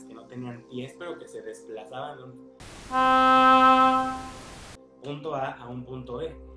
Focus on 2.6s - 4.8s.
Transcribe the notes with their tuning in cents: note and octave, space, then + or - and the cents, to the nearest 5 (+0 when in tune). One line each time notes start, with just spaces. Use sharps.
C4 -10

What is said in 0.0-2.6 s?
que no tenían pies, pero que se desplazaban